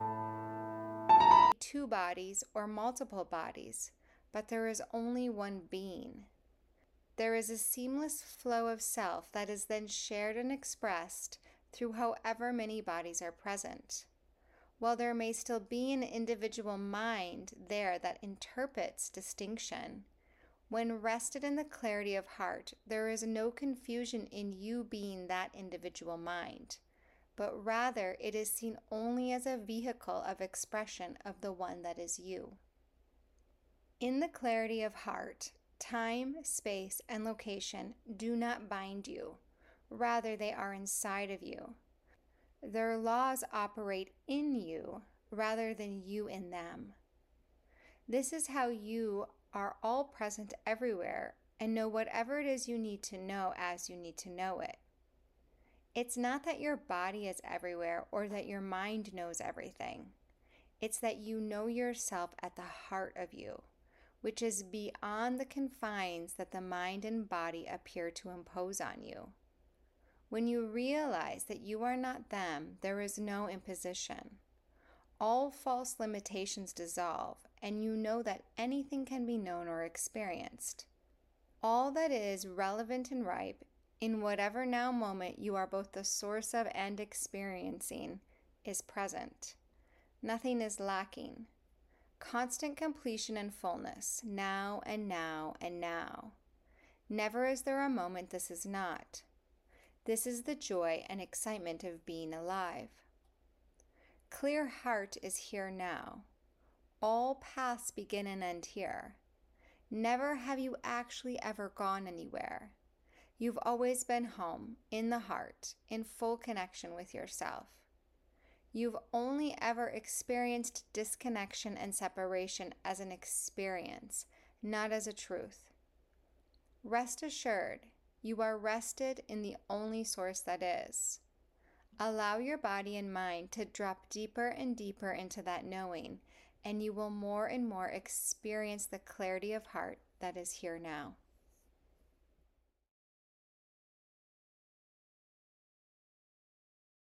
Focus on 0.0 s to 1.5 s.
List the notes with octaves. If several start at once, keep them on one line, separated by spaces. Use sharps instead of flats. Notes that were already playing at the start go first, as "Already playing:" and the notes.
Already playing: A2 A5
A5
A#5
B5